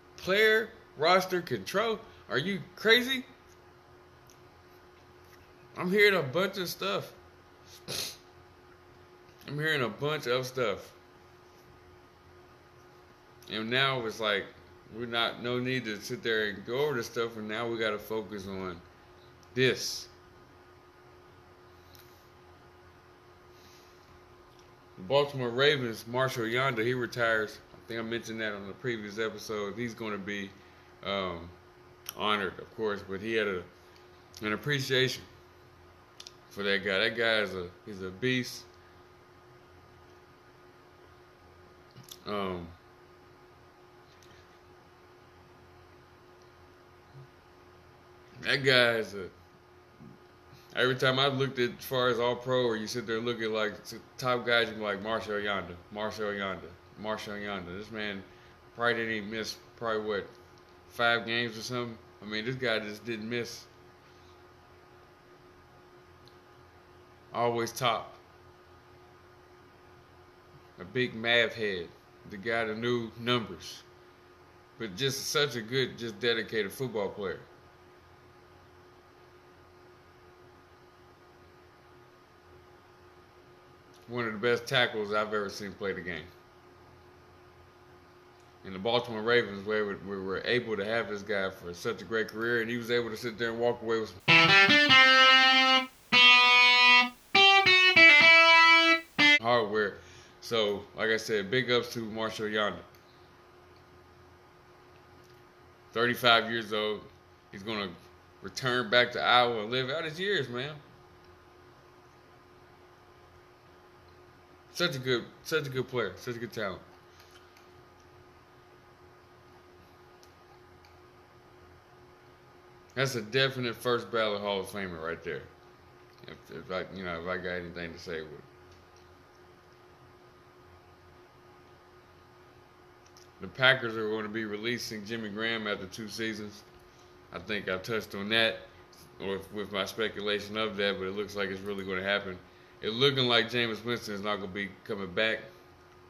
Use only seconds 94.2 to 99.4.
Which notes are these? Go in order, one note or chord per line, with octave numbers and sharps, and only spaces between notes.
E3
G3
D4
C4
B3
G4
F#4
E4
D4
E4
D4